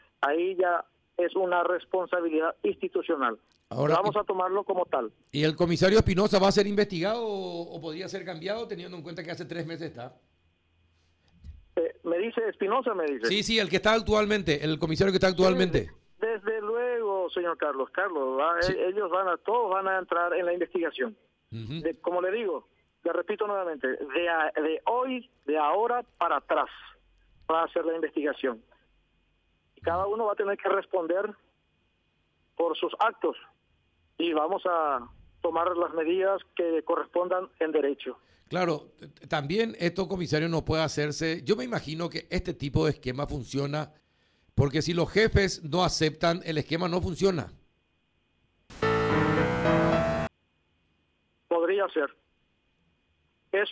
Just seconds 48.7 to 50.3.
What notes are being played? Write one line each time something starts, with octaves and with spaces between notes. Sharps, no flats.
A1 A4
G2 D#3
B1 B4
A2 E3 D#5
D#2 E5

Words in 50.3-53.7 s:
Podría ser. Es